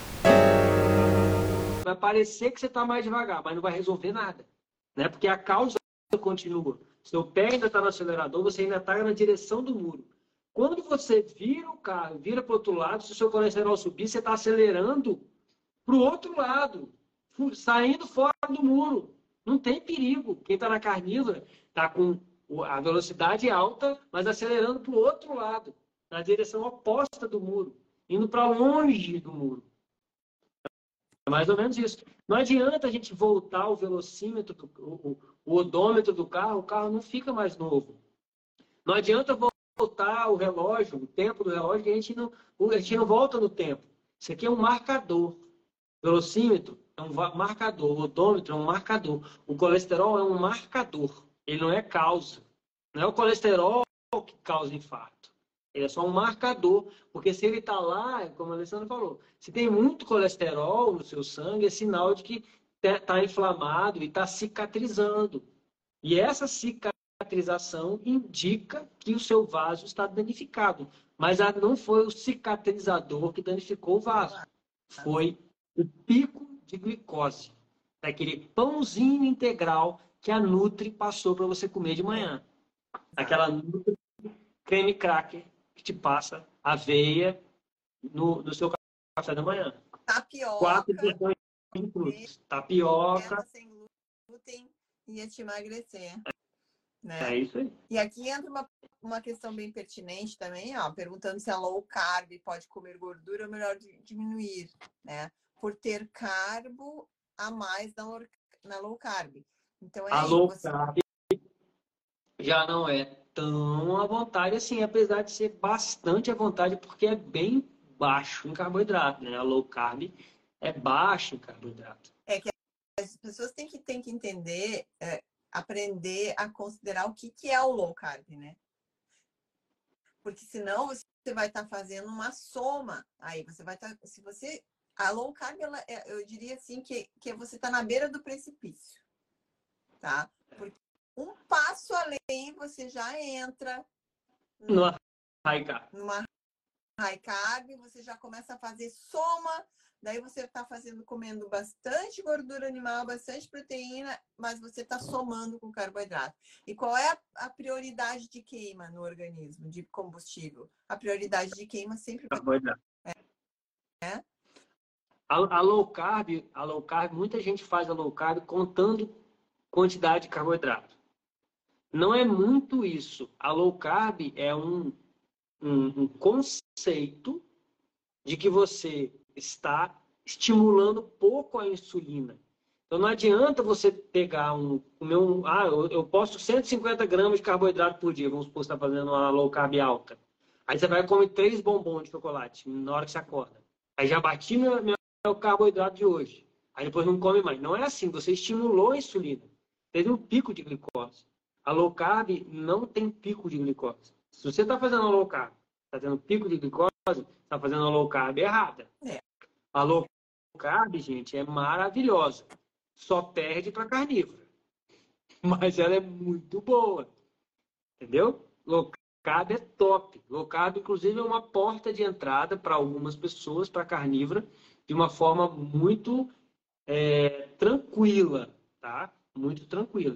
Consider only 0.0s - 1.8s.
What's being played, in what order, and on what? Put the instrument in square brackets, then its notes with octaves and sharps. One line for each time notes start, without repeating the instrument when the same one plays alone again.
[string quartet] G2 D#3 [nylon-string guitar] F#3 G3 C4 [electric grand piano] G#4 C#5 E5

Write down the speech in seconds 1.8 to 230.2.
Vai parecer que você está mais devagar, mas não vai resolver nada. Né? Porque a causa continua. Seu pé ainda está no acelerador, você ainda está na direção do muro. Quando você vira o carro, vira para o outro lado, se o seu colesterol subir, você está acelerando para o outro lado, saindo fora do muro. Não tem perigo. Quem está na carnívora está com a velocidade alta, mas acelerando para o outro lado, na direção oposta do muro, indo para longe do muro. É mais ou menos isso. Não adianta a gente voltar o velocímetro, do, o, o odômetro do carro, o carro não fica mais novo. Não adianta voltar o relógio, o tempo do relógio, a gente não, a gente não volta no tempo. Isso aqui é um marcador. Velocímetro é um marcador, o odômetro é um marcador. O colesterol é um marcador. Ele não é causa. Não é o colesterol que causa infarto. Ele é só um marcador, porque se ele está lá, como a Alessandra falou, se tem muito colesterol no seu sangue, é sinal de que está inflamado e está cicatrizando. E essa cicatrização cicatrização indica que o seu vaso está danificado. Mas não foi o cicatrizador que danificou o vaso. Foi o pico de glicose. Daquele pãozinho integral que a Nutri passou para você comer de manhã. Aquela Nutri creme cracker que te passa aveia no, no seu café da manhã. Tapioca. Quatro porções de frutas. Tapioca. Sem glúten ia te emagrecer. Né? É isso aí. E aqui entra uma, uma questão bem pertinente também, ó, perguntando se a low carb pode comer gordura ou melhor diminuir, né? Por ter carbo a mais na low, na low carb. Então, é a aí, low você... carb já não é tão à vontade assim, apesar de ser bastante à vontade, porque é bem baixo em carboidrato, né? A low carb é baixo em carboidrato. É que as pessoas têm que, têm que entender é, aprender a considerar o que, que é o low carb, né? Porque senão você vai estar tá fazendo uma soma. Aí você vai estar. Tá, se você. A low carb, ela, é, eu diria assim que, que você está na beira do precipício. Tá? Porque um passo além você já entra numa high carb. Numa carb, você já começa a fazer soma Daí você está fazendo, comendo bastante gordura animal, bastante proteína, mas você está somando com carboidrato. E qual é a, a, prioridade de queima no organismo de combustível? A prioridade de queima sempre carboidrato. É. é. A, a, low carb, a low carb, muita gente faz a low carb contando quantidade de carboidrato. Não é muito isso. A low carb é um, um, um conceito de que você está estimulando pouco a insulina. Então não adianta você pegar um, um, ah, eu, eu posto 150 gramas de carboidrato por dia, vamos supor que você está fazendo uma low carb alta. Aí você vai comer três bombons de chocolate na hora que você acorda. Aí já bati meu, meu carboidrato de hoje. Aí depois não come mais. Não é assim, você estimulou a insulina. Teve um pico de glicose. A low carb não tem pico de glicose. Se você está fazendo low carb, está tendo pico de glicose, está fazendo low carb errada. É. A low carb, gente, é maravilhosa. Só perde para carnívora. Mas ela é muito boa. Entendeu? Low carb é top. Low carb, inclusive, é uma porta de entrada para algumas pessoas, para carnívora, de uma forma muito é, tranquila, tá? Muito tranquila.